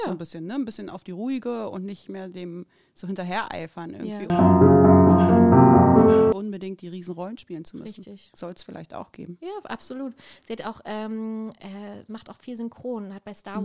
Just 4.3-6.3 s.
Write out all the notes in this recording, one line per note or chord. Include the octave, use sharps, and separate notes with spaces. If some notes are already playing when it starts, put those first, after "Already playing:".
Already playing: F3
F#2
C#3
F#2
F3
A#3
C3
F2
A3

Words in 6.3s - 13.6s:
unbedingt die Riesenrollen spielen zu müssen. Richtig. Soll es vielleicht auch geben. Ja, absolut. Sie hat auch, ähm, äh, macht auch viel Synchron, hat bei Star Mhm.